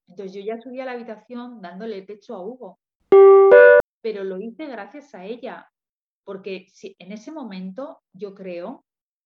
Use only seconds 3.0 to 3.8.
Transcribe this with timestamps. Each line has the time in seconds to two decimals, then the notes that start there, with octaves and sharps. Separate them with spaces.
3.12 G4
3.52 B4 D5